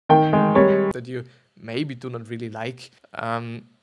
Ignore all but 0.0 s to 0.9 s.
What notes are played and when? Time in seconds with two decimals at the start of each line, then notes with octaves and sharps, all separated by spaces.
0.09 D#3 G5
0.33 G#3
0.55 G3 C#5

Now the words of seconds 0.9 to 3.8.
that you maybe do not really like. Um,